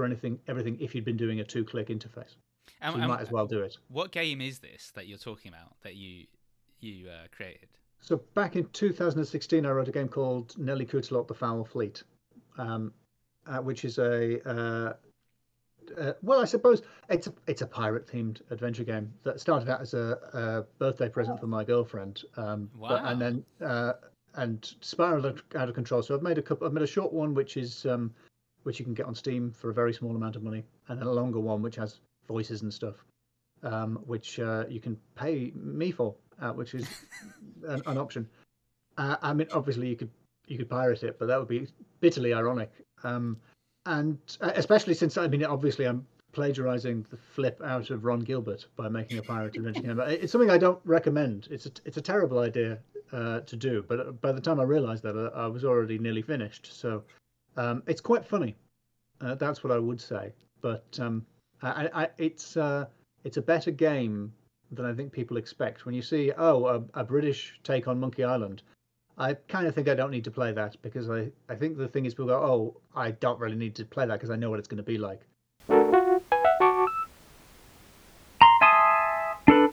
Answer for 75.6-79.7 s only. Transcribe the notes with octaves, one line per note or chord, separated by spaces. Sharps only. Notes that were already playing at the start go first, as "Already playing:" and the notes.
A3 D4 F#4 A4 A#4
F4 F#4
B4 G#5
E5 F#5
F#4 A5 C#6 D6
E6
A#5 C6
E5 G#5 A5 C6 D#6
D4 A4 B4